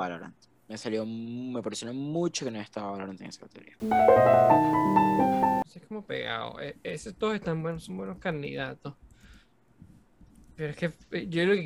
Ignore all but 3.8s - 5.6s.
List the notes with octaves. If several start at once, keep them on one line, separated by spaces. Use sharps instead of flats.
A3
F#5
E5
C5
B2 D#5
E5
F#5
D#3 A5
B5
G3
A5
C4 G5
A5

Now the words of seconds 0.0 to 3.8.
Valorant. Me salió, me impresiona mucho que no estado Valorant en esa categoría.